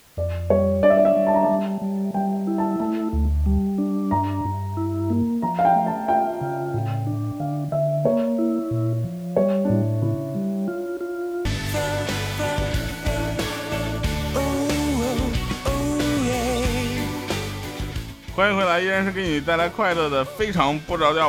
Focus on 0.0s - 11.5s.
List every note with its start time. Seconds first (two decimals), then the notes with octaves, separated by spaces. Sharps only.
0.17 F2 D5
0.50 G3 C#5
0.83 D4 D5
0.90 E5
0.97 D5
1.05 E5
1.16 G3
1.27 A5
1.35 A#5
1.43 A5
1.49 G3
1.82 G3
2.14 G3 G5
2.47 E4
2.58 A5
2.80 A3 A5
3.13 D2
3.46 G3
3.78 D4
4.11 G2 A#5
4.45 G2
4.77 E4
5.10 A#3
5.42 F3 A#5
5.59 F5
5.65 G5
5.75 A3
5.86 A5
6.08 F4 G5
6.41 C#3
6.74 A2
7.07 D4
7.40 D3 F5
7.72 D3 E5
8.05 A#3 C#5
8.39 E4
8.71 A#2
9.04 F3
9.36 G3 C#5
9.65 D4
9.69 A2 E4
10.02 C#3 E4
10.35 G3
10.68 F4
11.01 F4